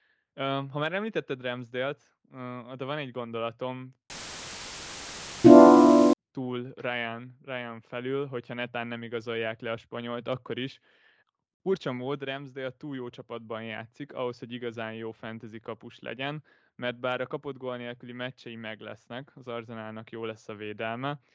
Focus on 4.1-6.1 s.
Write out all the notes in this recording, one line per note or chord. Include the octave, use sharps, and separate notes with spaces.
B3 D4 E4 F4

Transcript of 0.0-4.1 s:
Ha már említetted Ramsdale-t, de van egy gondolatom